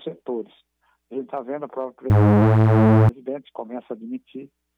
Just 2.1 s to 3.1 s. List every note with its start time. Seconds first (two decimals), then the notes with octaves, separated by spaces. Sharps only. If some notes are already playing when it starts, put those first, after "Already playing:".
Already playing: G#2
2.42 A2